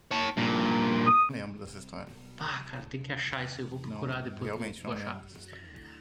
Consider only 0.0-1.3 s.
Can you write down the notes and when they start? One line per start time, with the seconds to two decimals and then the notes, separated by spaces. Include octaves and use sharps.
0.11 C#5 A5
0.37 G2 A#2
1.07 D#6